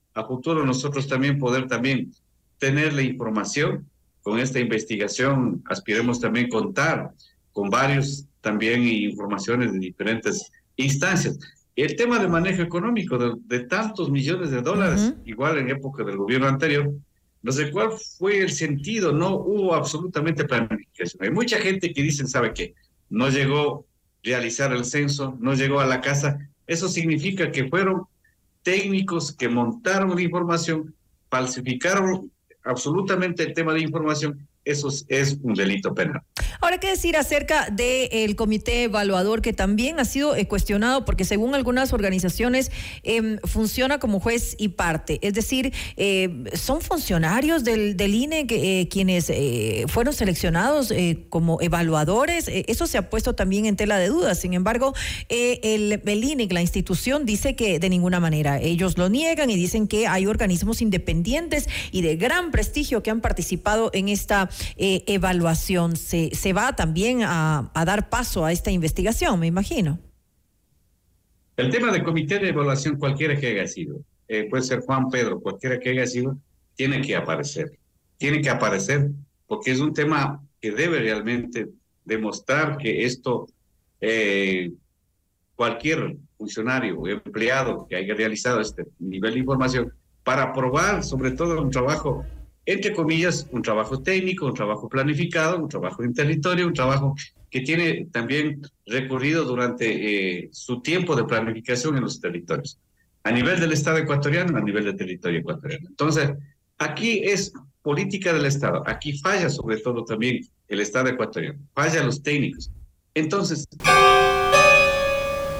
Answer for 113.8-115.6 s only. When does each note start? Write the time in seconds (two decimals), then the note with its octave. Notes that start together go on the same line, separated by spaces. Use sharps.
113.85 G4 C5 F#5 G#5 C#6 D6
114.53 C#5 D5 G#5 D#6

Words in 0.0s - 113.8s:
a futuro nosotros también poder también tener la información con esta investigación, aspiremos también contar con varios también informaciones de diferentes instancias. El tema de manejo económico de, tantos millones de dólares, igual en época del gobierno anterior, no sé cuál fue el sentido, no hubo absolutamente planificación. Hay mucha gente que dice, ¿sabe qué? No llegó a realizar el censo, no llegó a la casa. Eso significa que fueron técnicos que montaron la información, falsificaron absolutamente el tema de información. Eso es un delito penal. Ahora, ¿qué decir acerca del comité evaluador que también ha sido eh, cuestionado porque según algunas organizaciones em, funciona como juez y parte? Es decir, eh, ¿son funcionarios del, del INE eh, quienes fueron seleccionados como evaluadores? eso se ha puesto también en tela de dudas. Sin embargo, el, el INE, la institución, dice que de ninguna manera. Ellos lo niegan y dicen que hay organismos independientes y de gran prestigio que han participado en esta evaluación. Va también a, dar paso a esta investigación, me imagino. El tema del comité de evaluación, cualquiera que haya sido, eh, puede ser Juan Pedro, cualquiera que haya sido, tiene que aparecer. Tiene que aparecer porque es un tema que debe realmente demostrar que esto, eh, cualquier funcionario o empleado que haya realizado este nivel de información, para probar sobre todo un trabajo entre comillas, un trabajo técnico, un trabajo planificado, un trabajo en territorio, un trabajo que tiene también recorrido durante eh, su tiempo de planificación en los territorios, a nivel del Estado ecuatoriano, a nivel del territorio ecuatoriano. Entonces, aquí es política del Estado, aquí falla sobre todo también el Estado ecuatoriano, falla los técnicos. Entonces,